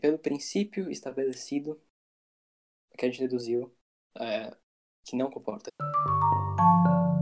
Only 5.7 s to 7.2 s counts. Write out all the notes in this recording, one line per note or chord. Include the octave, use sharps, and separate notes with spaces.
D3 E6
D6
G2 C#6
A#5 D6
G2
F3 A5 C#6
D3